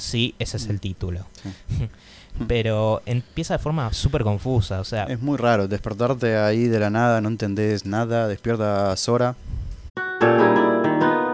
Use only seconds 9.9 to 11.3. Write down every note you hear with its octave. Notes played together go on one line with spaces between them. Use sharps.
F#4
A#2 C#4 G4 A4
G3 D#4 E4 G#4
E4 D5
D#3
B3 D#4 F4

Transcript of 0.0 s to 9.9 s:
Sí, ese es el título. Sí. Pero empieza de forma súper confusa, o sea... Es muy raro, despertarte ahí de la nada, no entendés nada, despierta Sora.